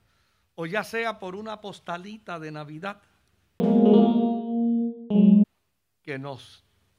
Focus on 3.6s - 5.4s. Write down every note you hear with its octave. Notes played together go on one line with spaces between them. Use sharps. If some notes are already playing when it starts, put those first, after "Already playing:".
Already playing: F3 F#3 G#3 A#3 B3
G#3
A#3
G#3
F#3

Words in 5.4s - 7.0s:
que nos